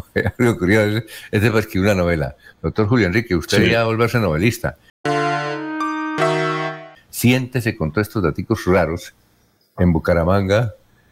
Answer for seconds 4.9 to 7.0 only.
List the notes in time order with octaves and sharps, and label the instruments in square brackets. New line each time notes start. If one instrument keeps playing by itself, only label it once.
[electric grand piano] D3 [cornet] F4
[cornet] D#4
[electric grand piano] D6
D#3 F#4 E5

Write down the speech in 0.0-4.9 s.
algo curioso, es de que una novela. Doctor Julio Enrique, usted ya va a volverse novelista.